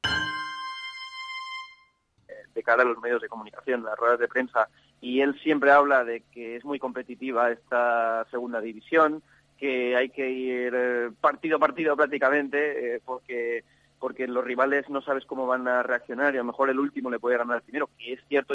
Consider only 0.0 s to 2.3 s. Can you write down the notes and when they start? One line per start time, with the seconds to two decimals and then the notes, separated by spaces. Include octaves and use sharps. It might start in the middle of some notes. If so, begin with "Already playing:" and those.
0.04 C6 G6 F#7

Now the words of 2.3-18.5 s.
de cara a los medios de comunicación, las ruedas de prensa, y él siempre habla de que es muy competitiva esta segunda división, que hay que ir eh, partido a partido prácticamente, porque porque los rivales no sabes cómo van a reaccionar y a lo mejor el último le puede ganar al primero, que es cierto.